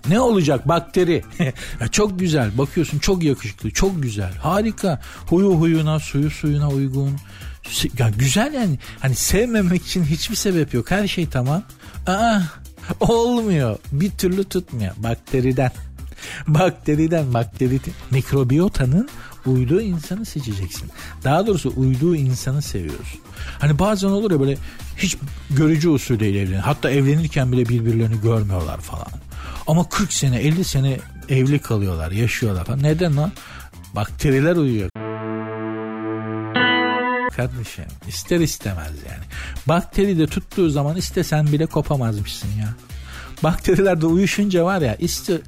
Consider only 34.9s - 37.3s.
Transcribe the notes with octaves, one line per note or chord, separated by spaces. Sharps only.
A2
B3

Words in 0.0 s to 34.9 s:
Ne olacak bakteri? ya çok güzel. Bakıyorsun çok yakışıklı, çok güzel. Harika. Huyu huyuna, suyu suyuna uygun. Ya güzel yani. Hani sevmemek için hiçbir sebep yok. Her şey tamam. Aa, olmuyor. Bir türlü tutmuyor. Bakteriden. Bakteriden, bakteri mikrobiyotanın uyduğu insanı seçeceksin. Daha doğrusu uyduğu insanı seviyorsun. Hani bazen olur ya böyle hiç görücü usulüyle evleniyor. Hatta evlenirken bile birbirlerini görmüyorlar falan. Ama 40 sene 50 sene evli kalıyorlar yaşıyorlar falan. Neden lan? Bakteriler uyuyor